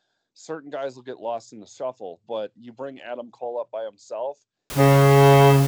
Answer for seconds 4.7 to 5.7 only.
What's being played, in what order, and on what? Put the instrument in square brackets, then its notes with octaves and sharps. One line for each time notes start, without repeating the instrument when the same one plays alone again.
[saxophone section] C#3